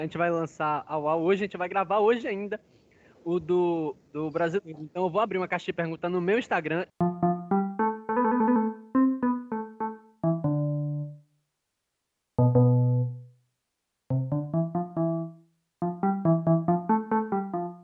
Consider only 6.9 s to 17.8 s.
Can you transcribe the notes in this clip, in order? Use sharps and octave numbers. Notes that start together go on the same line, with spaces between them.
F3
F3
G3
A3
A3
B3
A3
B3
A3
B3
A3
C4
B3
A3
A3
E3
D3
B2
B2
C3
D3
E3
F3
E3
F3
G3
E3
E3
F3
A3
A3
G3
F3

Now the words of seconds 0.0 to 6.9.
A gente vai lançar ao ar hoje, a gente vai gravar hoje ainda o do, do Brasileiro. Então eu vou abrir uma caixa de perguntas no meu Instagram